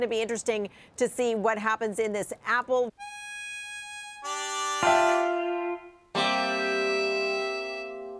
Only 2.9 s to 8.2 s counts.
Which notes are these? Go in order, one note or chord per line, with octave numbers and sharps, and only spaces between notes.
G#5
D4 G4 D5
F4 E5 G5 A5
G3 A#3 C4 G4 E5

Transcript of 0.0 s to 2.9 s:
to be interesting to see what happens in this Apple